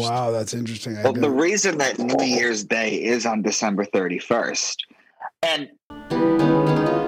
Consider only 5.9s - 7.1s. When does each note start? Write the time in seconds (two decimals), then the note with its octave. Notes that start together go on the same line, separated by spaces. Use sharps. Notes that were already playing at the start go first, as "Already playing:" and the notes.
Already playing: A3 D4
6.10 E3 G3 B3
6.39 D#3 G#3 B3 C#4
6.66 D#3 G#3 B3 C#4
6.76 D#4
6.86 F4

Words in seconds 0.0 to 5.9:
Wow, that's interesting. I Well, the reason that New Year's Day is on December 31st, and